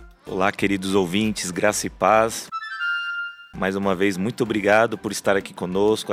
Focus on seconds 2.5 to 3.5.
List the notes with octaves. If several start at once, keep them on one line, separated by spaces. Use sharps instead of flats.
E6
A6
G6
F6